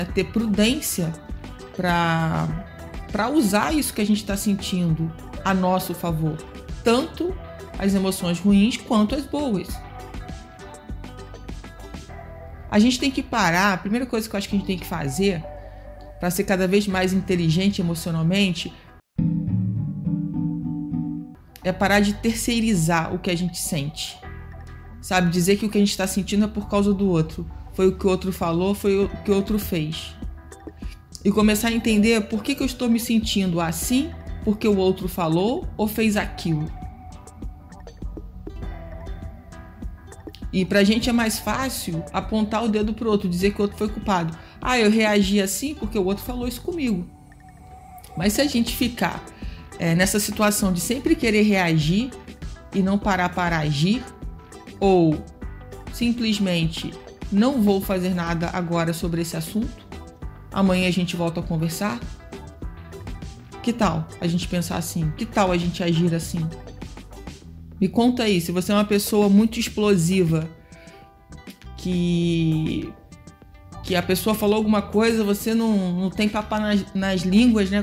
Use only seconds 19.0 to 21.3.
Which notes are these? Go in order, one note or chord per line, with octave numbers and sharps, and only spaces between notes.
E3 G3 B3 D4
A2 F#3 C#4
D3 G3 C#4
E3 G3 D4
E3 B3 D4
E3 B3 D4
E3 B3 D4